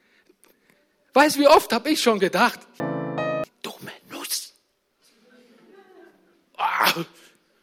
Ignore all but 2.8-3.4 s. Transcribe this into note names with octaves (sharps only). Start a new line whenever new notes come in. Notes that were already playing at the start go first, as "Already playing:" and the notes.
Already playing: C#3 E3 A3 C4 D5
D#5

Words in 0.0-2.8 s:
Weißt, wie oft habe ich schon gedacht,